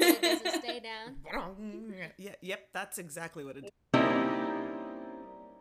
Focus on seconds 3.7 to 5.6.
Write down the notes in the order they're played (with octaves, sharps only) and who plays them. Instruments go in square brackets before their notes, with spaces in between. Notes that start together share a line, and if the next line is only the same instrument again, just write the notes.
[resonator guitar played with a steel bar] G3 A#3 C4 C#4 D#4 E4